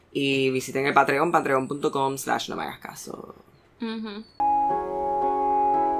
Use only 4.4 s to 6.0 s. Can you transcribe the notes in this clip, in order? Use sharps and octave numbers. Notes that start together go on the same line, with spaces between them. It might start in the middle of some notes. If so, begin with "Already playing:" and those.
Already playing: C#4 E4 B4 E5
F#3 C#4 G#4 C#5
F#3 C#4 G#4 C#5
E4 B4 E5